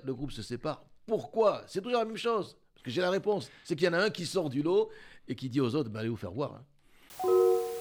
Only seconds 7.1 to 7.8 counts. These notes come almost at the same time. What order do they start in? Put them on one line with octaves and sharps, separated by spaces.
F#5 F#4 A#4